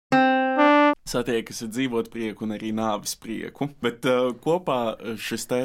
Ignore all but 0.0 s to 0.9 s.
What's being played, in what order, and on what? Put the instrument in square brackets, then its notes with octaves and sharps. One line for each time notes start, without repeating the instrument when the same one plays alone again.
[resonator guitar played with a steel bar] C4
[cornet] D4